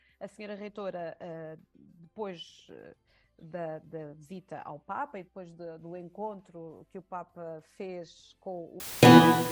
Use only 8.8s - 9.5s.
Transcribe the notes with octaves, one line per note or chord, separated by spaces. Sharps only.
E3 B3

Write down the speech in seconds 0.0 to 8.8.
a senhora reitora, uh, depois da, da, visita ao Papa e depois de, do encontro que o Papa fez com